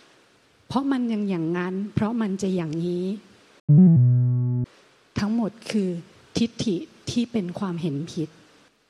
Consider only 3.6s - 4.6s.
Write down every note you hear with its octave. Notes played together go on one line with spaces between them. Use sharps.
D3
F#3
E3
B2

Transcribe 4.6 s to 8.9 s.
ทั้งหมดคือทิฏฐิที่เป็นความเห็นผิด